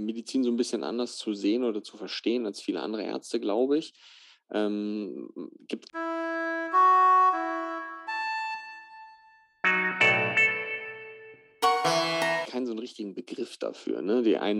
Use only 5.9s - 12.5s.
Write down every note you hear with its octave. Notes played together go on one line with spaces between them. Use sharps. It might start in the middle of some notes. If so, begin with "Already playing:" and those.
E4
F#4
E4
A5
F#3 D#4 F#4
B1 A2 A4 D5
A4
A#4 F#5 C#6
E3
A#5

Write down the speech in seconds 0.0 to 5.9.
Medizin so ein bisschen anders zu sehen oder zu verstehen als viele andere Ärzte, glaube ich. Ähm, gibt